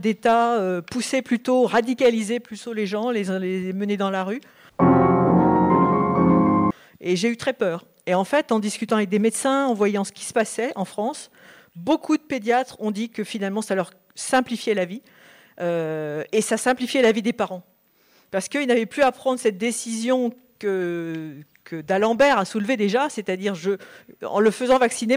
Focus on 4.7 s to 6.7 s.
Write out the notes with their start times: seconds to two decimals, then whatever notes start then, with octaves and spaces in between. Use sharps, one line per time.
4.79 F2 C3 F#3 C#4 F4 C#6
5.01 C#6
5.25 F2 D#3 F#3 A#3
5.40 A#5
5.55 A#5
5.70 C#3 F3 G#3 C#4 F4 C6
5.93 C#6
6.15 G#2 F3 C4 C#6
6.30 C6
6.46 C6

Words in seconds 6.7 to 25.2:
Et j'ai eu très peur. Et en fait, en discutant avec des médecins, en voyant ce qui se passait en France, beaucoup de pédiatres ont dit que finalement, ça leur simplifiait la vie. et ça simplifiait la vie des parents parce qu'il n'avait plus à prendre cette décision que, d'Alembert a soulevée déjà, c'est-à-dire je, en le faisant vacciner,